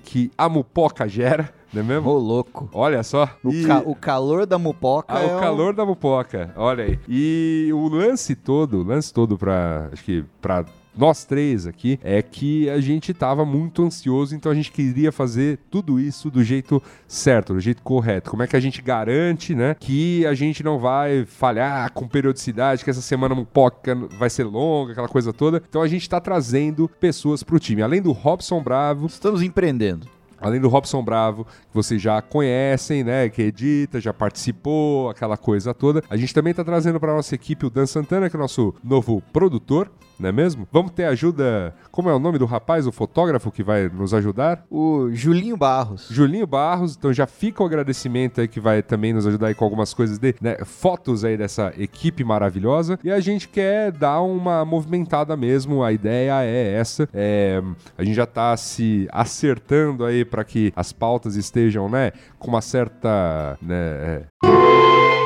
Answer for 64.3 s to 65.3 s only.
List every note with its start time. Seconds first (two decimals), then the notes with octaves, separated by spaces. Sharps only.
64.43 C3 A3 F4 F#4 A4 B4 C6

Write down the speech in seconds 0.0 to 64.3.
que a mupoca gera, não é mesmo? Ô, louco. Olha só. O, E- ca- o calor da mupoca ah, é o um- calor da mupoca, olha aí. E o lance todo, o lance todo pra, acho que pra nós três aqui, é que a gente tava muito ansioso, então a gente queria fazer tudo isso do jeito certo, do jeito correto. Como é que a gente garante, né, que a gente não vai falhar com periodicidade, que essa semana mupoca vai ser longa, aquela coisa toda. Então a gente tá trazendo pessoas pro time. Além do Robson Bravo, Estamos empreendendo. Além do Robson Bravo, que vocês já conhecem, né? Que edita, já participou, aquela coisa toda. A gente também tá trazendo para nossa equipe o Dan Santana, que é o nosso novo produtor, não é mesmo? Vamos ter ajuda. Como é o nome do rapaz, o fotógrafo que vai nos ajudar? O Julinho Barros. Julinho Barros, então já fica o agradecimento aí que vai também nos ajudar aí com algumas coisas de né, fotos aí dessa equipe maravilhosa. E a gente quer dar uma movimentada mesmo, a ideia é essa. É, a gente já tá se acertando aí para que as pautas estejam, né, com uma certa, né, é,